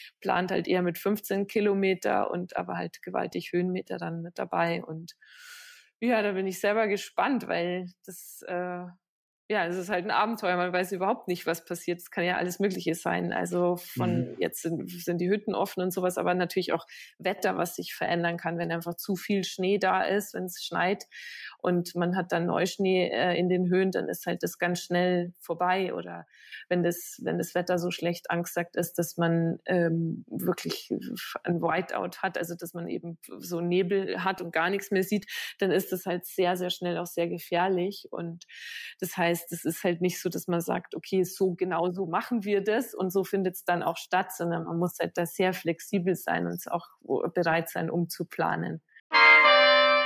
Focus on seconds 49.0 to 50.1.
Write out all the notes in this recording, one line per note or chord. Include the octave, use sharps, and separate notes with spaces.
A#3 C#4 D#4 C6
C4 D5